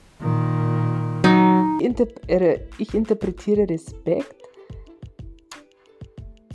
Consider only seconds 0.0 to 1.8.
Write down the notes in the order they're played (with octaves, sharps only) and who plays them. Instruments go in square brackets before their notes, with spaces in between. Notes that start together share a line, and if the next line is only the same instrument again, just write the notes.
[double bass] A#2 D#3
[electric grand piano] F#3 [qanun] D#4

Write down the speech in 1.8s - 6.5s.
interp äh, ich interpretiere Respekt